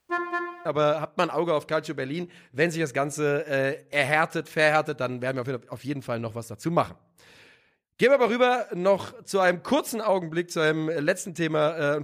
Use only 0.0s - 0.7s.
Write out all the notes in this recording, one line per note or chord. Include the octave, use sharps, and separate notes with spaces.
F4
F4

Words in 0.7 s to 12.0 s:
Aber habt mal ein Auge auf Calcio Berlin. Wenn sich das Ganze äh, erhärtet, verhärtet, dann werden wir auf- jeden Fall noch was dazu machen. Gehen wir aber rüber noch zu einem kurzen Augenblick zu einem letzten Thema äh, und